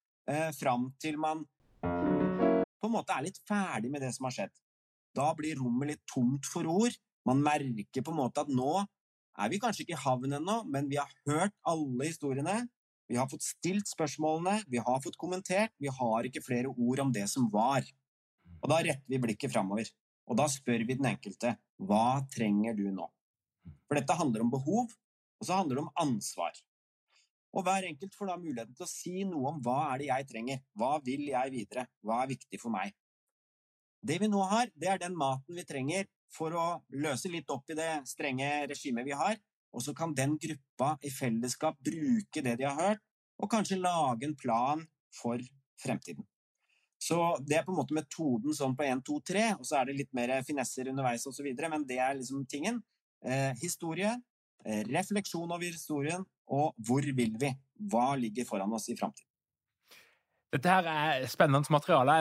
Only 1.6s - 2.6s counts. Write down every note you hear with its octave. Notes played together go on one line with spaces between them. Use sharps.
F2
D3 F#3
F#3
A#3 C#4 E4